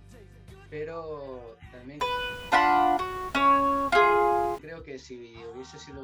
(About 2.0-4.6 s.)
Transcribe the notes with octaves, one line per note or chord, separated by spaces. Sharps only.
B4
D4 F4 F#5 B5
F#4
C#4 C#5
F4 G#4